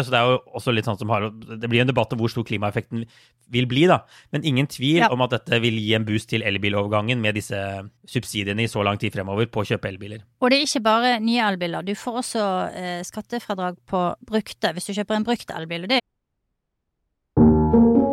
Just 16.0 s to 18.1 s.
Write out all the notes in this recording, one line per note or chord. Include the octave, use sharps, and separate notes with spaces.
D#2
A#3
C#4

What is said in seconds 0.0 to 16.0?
så Det er jo også litt sånn som har, det blir en debatt om hvor stor klimaeffekten vil bli. da. Men ingen tvil ja. om at dette vil gi en boost til elbilovergangen med disse subsidiene i så lang tid fremover på å kjøpe elbiler. Og det er ikke bare nye elbiler. Du får også eh, skattefradrag på brukte hvis du kjøper en brukt elbil, og det